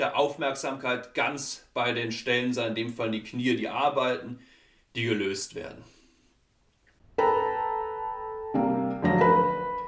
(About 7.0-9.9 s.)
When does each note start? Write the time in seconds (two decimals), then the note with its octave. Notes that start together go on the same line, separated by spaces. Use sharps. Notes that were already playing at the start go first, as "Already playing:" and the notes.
7.18 A4 B4 G5 A5 A#5
8.54 C3 G3 A#3
9.02 F1 D3 F3 F#3 A#6
9.21 B4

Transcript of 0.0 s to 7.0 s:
der Aufmerksamkeit ganz bei den Stellen sein, in dem Fall die Knie, die arbeiten die gelöst werden.